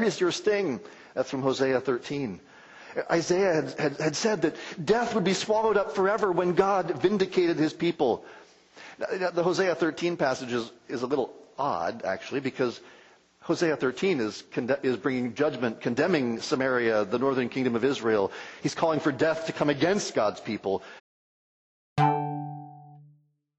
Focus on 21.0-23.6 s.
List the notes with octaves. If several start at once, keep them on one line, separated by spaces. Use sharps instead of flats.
D3 F#5 G5 A5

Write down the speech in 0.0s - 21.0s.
is your sting? That's from Hosea 13. Isaiah had, had, had said that death would be swallowed up forever when God vindicated his people. The Hosea 13 passage is, is a little odd, actually, because Hosea 13 is, is bringing judgment, condemning Samaria, the northern kingdom of Israel. He's calling for death to come against God's people.